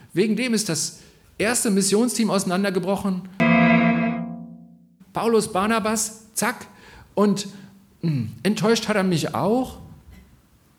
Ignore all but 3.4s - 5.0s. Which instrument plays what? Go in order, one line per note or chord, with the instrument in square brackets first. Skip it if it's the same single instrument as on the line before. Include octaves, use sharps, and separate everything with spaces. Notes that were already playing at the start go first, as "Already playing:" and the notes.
Already playing: [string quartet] F2 E3 A#3